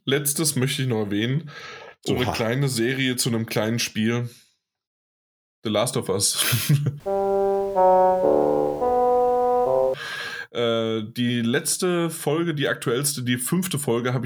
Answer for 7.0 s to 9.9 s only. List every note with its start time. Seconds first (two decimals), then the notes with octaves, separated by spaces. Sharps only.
7.06 G3
7.76 F#3
8.23 D2
8.81 B3
9.66 C3